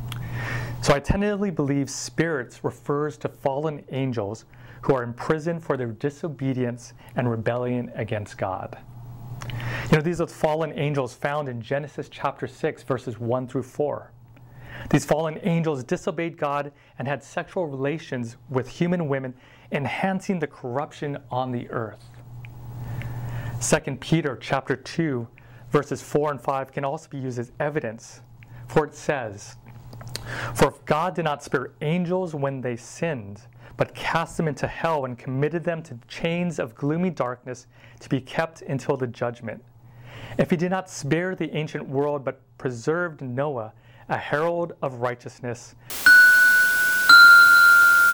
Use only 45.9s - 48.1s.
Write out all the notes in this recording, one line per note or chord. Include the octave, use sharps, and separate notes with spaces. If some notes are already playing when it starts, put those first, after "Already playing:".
F#6
F6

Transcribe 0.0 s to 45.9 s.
So I tentatively believe spirits refers to fallen angels who are imprisoned for their disobedience and rebellion against God. You know, these are the fallen angels found in Genesis chapter 6, verses 1 through 4. These fallen angels disobeyed God and had sexual relations with human women, enhancing the corruption on the earth. 2 Peter chapter 2 verses 4 and 5 can also be used as evidence. For it says, For if God did not spare angels when they sinned, but cast them into hell and committed them to chains of gloomy darkness to be kept until the judgment. If he did not spare the ancient world, but preserved Noah, a herald of righteousness